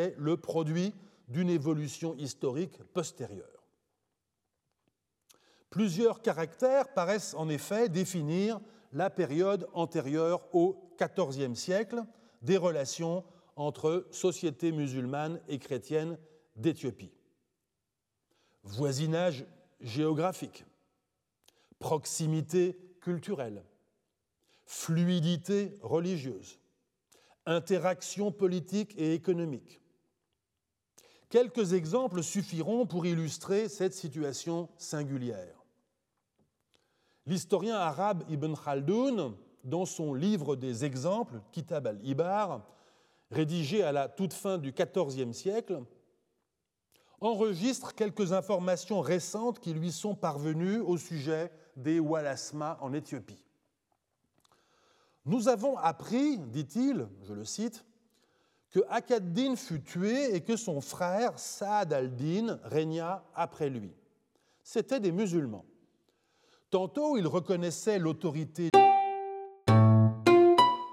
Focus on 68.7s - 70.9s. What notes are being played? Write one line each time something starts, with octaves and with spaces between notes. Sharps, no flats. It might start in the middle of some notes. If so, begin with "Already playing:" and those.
G4
A2
F4
B5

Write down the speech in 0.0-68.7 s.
est le produit d'une évolution historique postérieure. Plusieurs caractères paraissent en effet définir la période antérieure au XIVe siècle des relations entre sociétés musulmanes et chrétiennes d'Éthiopie. Voisinage géographique, proximité culturelle, fluidité religieuse, interaction politique et économique. Quelques exemples suffiront pour illustrer cette situation singulière. L'historien arabe Ibn Khaldoun, dans son livre des exemples, Kitab al-Ibar, rédigé à la toute fin du XIVe siècle, enregistre quelques informations récentes qui lui sont parvenues au sujet des Walasma en Éthiopie. Nous avons appris, dit-il, je le cite, que Akkad-Din fut tué et que son frère Saad al-Din régna après lui. C'étaient des musulmans. Tantôt, ils reconnaissaient l'autorité